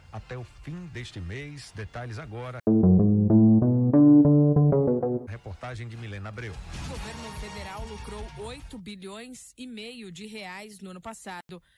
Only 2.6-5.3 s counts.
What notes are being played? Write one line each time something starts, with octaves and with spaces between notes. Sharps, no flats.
A2
F#2
G#2
A2
B2
D3
D3
D3
C#3
B2
B2